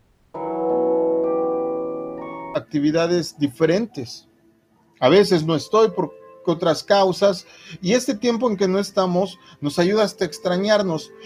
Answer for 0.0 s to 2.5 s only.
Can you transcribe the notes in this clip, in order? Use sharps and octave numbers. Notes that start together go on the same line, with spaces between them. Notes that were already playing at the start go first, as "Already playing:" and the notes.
E3 F#3
B2 C#4
G4
A#5 C#6